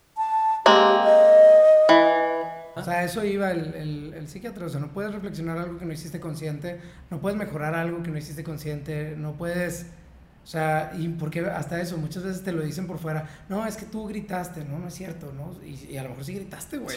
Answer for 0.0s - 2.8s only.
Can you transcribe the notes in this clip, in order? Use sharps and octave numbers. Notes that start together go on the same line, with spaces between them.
A5
G#3 A#3 C4 G4
D#5
E3